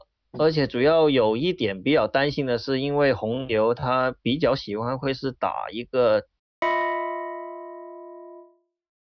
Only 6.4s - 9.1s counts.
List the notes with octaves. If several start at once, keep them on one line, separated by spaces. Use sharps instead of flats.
F4 D#5 E5 B5 A#6 C#7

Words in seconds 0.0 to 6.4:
而且主要有一点比较担心的是，因为红牛他比较喜欢会是打一个